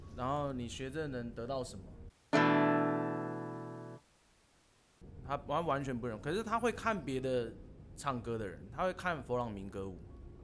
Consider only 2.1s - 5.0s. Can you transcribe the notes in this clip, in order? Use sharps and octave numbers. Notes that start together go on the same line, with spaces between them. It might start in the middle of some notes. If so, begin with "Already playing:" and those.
B2 E3 A3 D4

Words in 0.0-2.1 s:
然后你学这能得到什么，